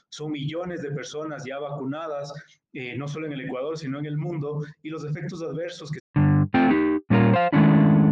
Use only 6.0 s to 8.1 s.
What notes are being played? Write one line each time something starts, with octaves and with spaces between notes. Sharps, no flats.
G2 D3
A3 C4 F4 G5
D#4 G4
A#2 G3 C#4 F4 A#4
C5 F5
D#3 G#3 A3 C#4 D4 E4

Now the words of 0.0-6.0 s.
Son millones de personas ya vacunadas eh, no solo en el Ecuador, sino en el mundo, y los efectos adversos que